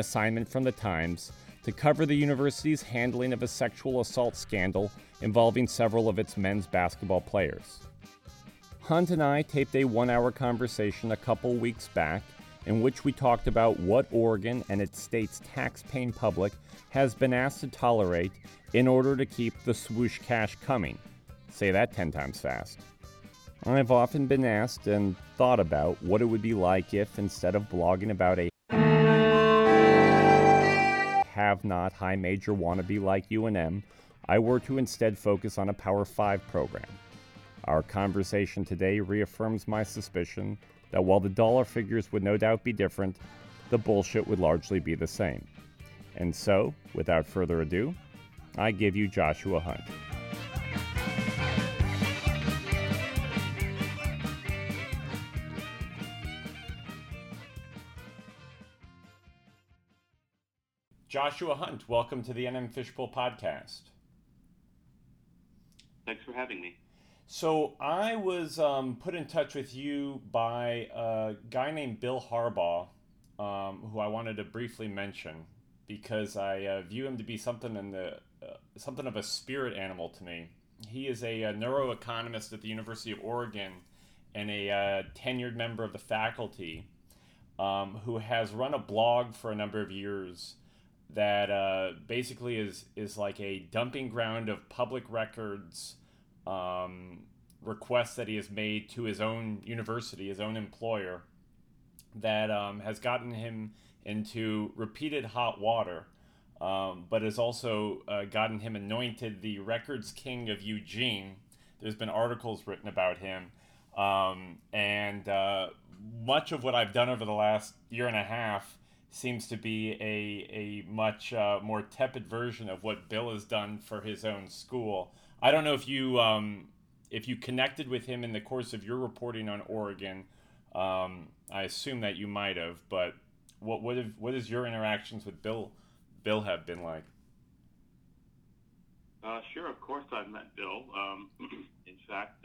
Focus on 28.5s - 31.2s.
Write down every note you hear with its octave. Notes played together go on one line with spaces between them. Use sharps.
D#2 A3
C6
G1 E4 G5
G4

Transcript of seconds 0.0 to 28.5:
assignment from the Times to cover the university's handling of a sexual assault scandal involving several of its men's basketball players. Hunt and I taped a one hour conversation a couple weeks back in which we talked about what Oregon and its state's tax paying public has been asked to tolerate in order to keep the swoosh cash coming. Say that 10 times fast. I've often been asked and thought about what it would be like if, instead of blogging about a